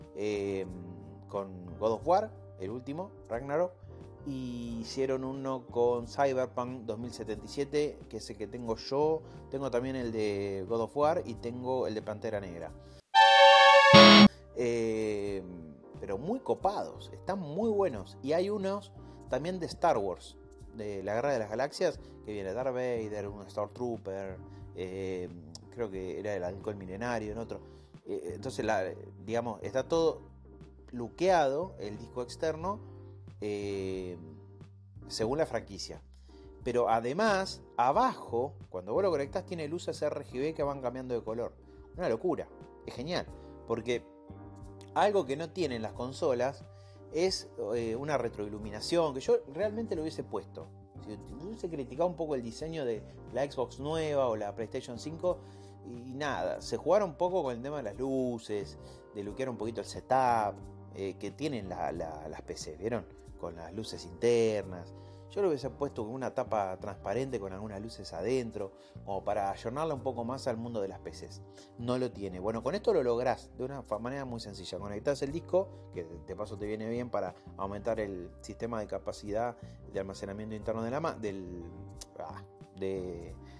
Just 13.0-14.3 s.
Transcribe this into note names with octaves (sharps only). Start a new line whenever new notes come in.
C#5 G5 A5
G#3 E4 C#6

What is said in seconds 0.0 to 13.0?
eh, con God of War, el último, Ragnarok. Y hicieron uno con Cyberpunk 2077, que es el que tengo yo. Tengo también el de God of War y tengo el de Pantera Negra.